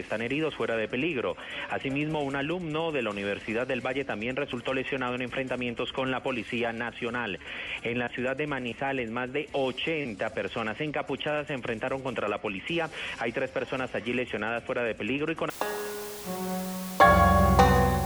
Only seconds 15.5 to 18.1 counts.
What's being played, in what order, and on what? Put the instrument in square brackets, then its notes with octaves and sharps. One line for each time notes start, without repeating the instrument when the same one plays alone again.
[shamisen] G#3
[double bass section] F#3
[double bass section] C2 F2 F#3 [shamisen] D5 G5 [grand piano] F5 C#6 G#6
[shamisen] B3 C4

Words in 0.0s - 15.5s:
están heridos fuera de peligro. Asimismo, un alumno de la Universidad del Valle también resultó lesionado en enfrentamientos con la Policía Nacional. En la ciudad de Manizales, más de 80 personas encapuchadas se enfrentaron contra la policía. Hay tres personas allí lesionadas fuera de peligro y con